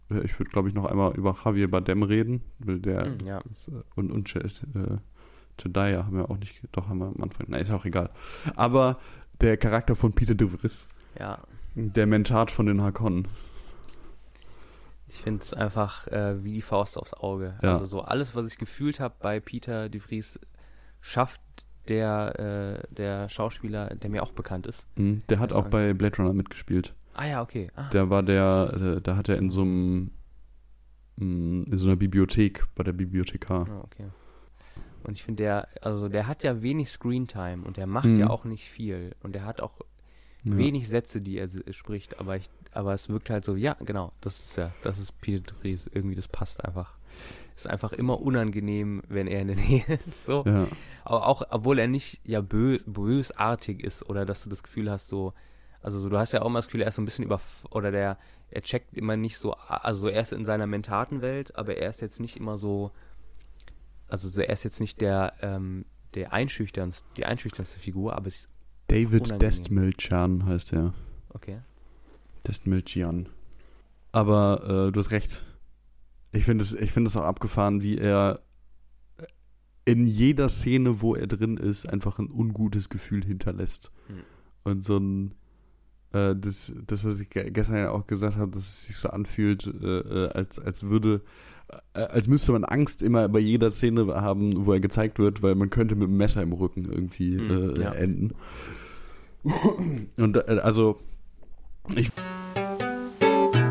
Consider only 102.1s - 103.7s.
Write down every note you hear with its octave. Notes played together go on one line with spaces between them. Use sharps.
F#3
G3
B3
G3 C#4 A4
B2 E4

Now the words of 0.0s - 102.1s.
Ich würde, glaube ich, noch einmal über Javier Bardem reden, weil der Mhm, ja. ist, und und äh, Chedaya haben wir auch nicht, doch haben wir am Anfang. Na, ist auch egal. Aber der Charakter von Peter de Vries, Ja. Der Mentat von den Hakonnen. Ich finde es einfach äh, wie die Faust aufs Auge. Ja. Also so alles, was ich gefühlt habe bei Peter de Vries, schafft der, äh, der Schauspieler, der mir auch bekannt ist. Mhm. Der hat auch bei Blade Runner mitgespielt. Ah ja, okay. Ah, Der war der, äh, da hat er in so einem, mh, in so einer Bibliothek, bei der Bibliothekar. ah, okay. Und ich finde, der, also der hat ja wenig Screentime und der macht Mhm. ja auch nicht viel. Und der hat auch Ja. wenig Sätze, die er s- spricht, aber ich, aber es wirkt halt so, ja, genau, das ist ja, das ist Peter de Vries, irgendwie, das passt einfach. Ist einfach immer unangenehm, wenn er in der Nähe ist, so. Ja. Aber auch, obwohl er nicht ja bös, bösartig ist oder dass du das Gefühl hast, so, also so, du hast ja auch immer das Gefühl, er ist so ein bisschen über, oder der, er checkt immer nicht so, also er ist in seiner Mentatenwelt, aber er ist jetzt nicht immer so, also so, er ist jetzt nicht der, ähm, der einschüchternste, die einschüchternste Figur, aber es ist, David. Destmilchan heißt er. okay. Destmilchian. Aber äh, du hast recht. Ich finde es, es auch abgefahren, wie er in jeder Szene, wo er drin ist, einfach ein ungutes Gefühl hinterlässt. Hm. Und so ein äh, das, das, was ich ge- gestern ja auch gesagt habe, dass es sich so anfühlt, äh, äh, als, als würde, äh, als müsste man Angst immer bei jeder Szene haben, wo er gezeigt wird, weil man könnte mit einem Messer im Rücken irgendwie Hm, äh, ja. enden. Und äh, also ich